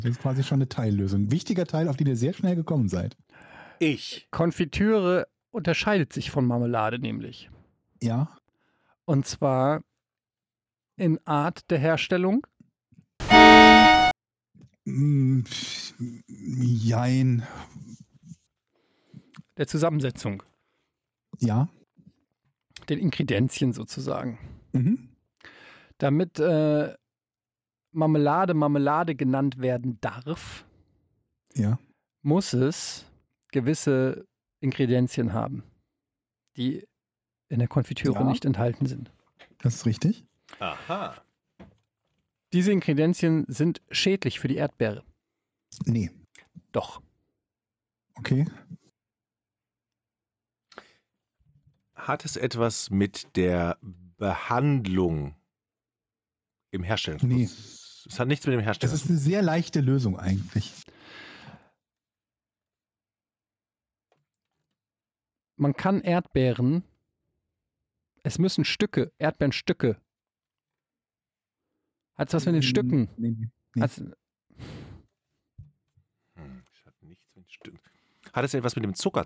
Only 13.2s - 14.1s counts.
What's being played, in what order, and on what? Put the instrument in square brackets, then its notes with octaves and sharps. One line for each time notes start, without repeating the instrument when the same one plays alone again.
[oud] A3 G4 [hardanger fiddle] D#4 [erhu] F#5